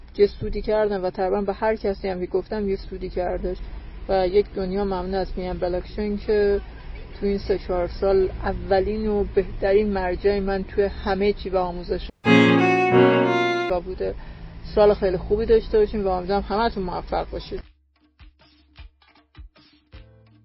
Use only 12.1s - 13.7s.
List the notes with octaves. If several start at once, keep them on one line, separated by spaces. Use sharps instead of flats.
A#2 F3 A#3 C#4 G#4
F#4
B2 F#3 A#3 C#4
F4